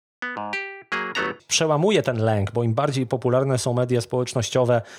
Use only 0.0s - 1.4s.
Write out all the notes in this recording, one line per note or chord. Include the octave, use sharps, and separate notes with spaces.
B3
G#2
G4
F#3 A#3 G#4
G1 F#3 A3 B3 A4 A#5